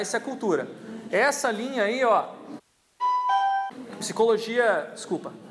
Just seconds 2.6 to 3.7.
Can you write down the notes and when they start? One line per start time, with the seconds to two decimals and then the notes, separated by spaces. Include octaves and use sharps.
3.00 B5
3.29 G5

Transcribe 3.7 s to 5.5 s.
psicologia, desculpa,